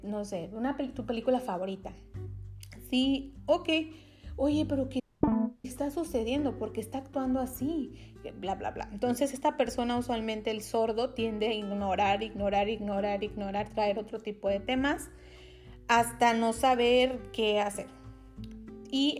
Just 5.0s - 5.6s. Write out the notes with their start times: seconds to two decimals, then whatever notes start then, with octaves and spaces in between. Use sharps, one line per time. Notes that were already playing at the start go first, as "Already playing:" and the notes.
5.23 D4
5.27 A3
5.32 B3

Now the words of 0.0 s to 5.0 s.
no sé, una, tu película favorita? Sí, ok oye, pero ¿qué